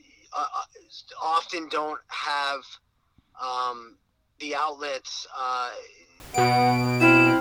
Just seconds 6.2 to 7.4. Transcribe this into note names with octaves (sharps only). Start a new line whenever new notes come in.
B2 B3 F#5 D7
C4 E4 F6 E7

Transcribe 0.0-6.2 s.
uh, uh, often don't have um, the outlets uh,